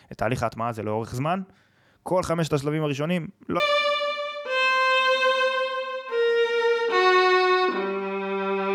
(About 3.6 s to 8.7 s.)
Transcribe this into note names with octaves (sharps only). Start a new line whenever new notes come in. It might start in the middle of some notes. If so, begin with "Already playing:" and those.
Already playing: D5
C5
A#4
F#4
G3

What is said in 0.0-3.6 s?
את תהליך ההטמעה הזה לאורך זמן, כל חמשת השלבים הראשונים, לא